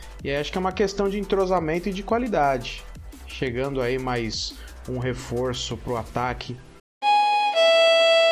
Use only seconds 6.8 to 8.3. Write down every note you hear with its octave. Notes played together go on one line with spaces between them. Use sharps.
G#5
E5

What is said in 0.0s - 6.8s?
E acho que é uma questão de entrosamento e de qualidade. Chegando aí mais um reforço pro ataque.